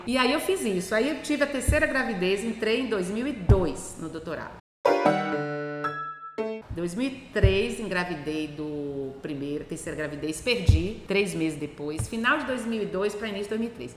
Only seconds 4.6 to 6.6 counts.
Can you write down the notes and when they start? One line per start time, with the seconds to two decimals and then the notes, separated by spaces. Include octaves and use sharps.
4.85 D4 F4 G4 A#4 B4 C#5
5.05 D#3 G3 F#5 E6
5.32 D3
5.84 E6 G#6
6.38 A3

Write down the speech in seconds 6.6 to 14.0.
2003 engravidei do primeiro, terceira gravidez, perdi três meses depois. Final de 2002 para início de 2003.